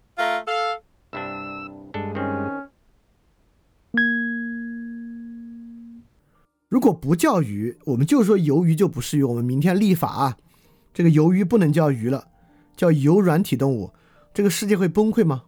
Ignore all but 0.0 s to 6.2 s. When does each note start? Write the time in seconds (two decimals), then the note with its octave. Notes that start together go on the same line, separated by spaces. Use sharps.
0.18 A3 F4 A#4
0.47 A4 F5
1.13 C2 G2 D4 E6
1.94 G2 G#3 D4 A4
2.15 D#3 C4 C#4
3.94 A#3 G#6